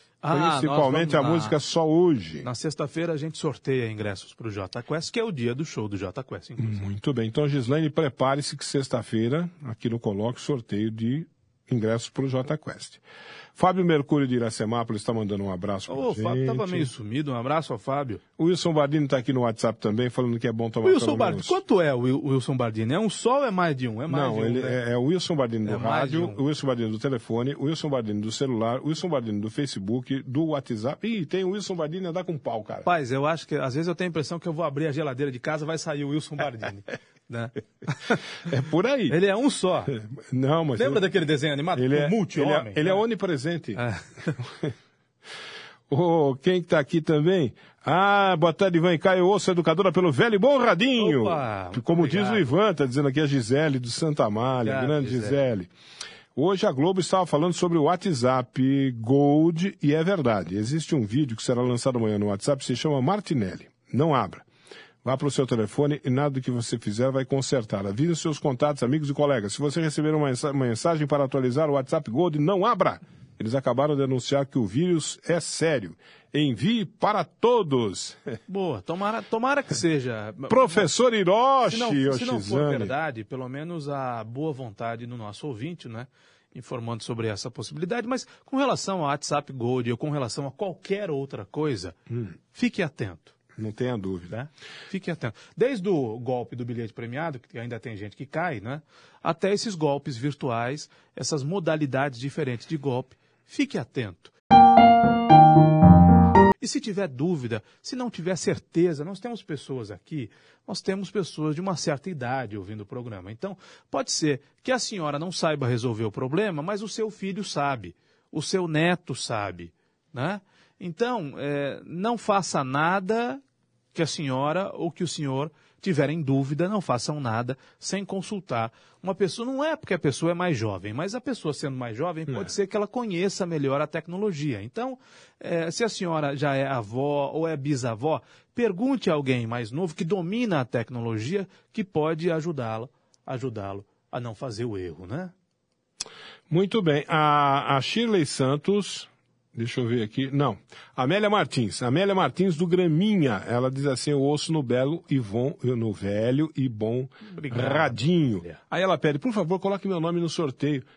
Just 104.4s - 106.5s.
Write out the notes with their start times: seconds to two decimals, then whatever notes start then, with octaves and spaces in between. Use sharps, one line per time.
104.51 A#3 G5
104.77 A#3 F5
105.03 A#3
105.30 D#3 G5
105.56 D#3
105.82 F2
106.08 A#3
106.35 G3 A#5